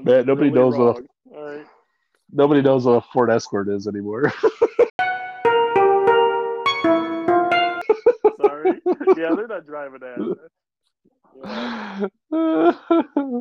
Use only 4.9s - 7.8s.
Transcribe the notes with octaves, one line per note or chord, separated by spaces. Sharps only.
F#5
A#4
G4
A#4
C#6
E4
F4
F5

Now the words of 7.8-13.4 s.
sorry. yeah, they're not driving that. Yeah.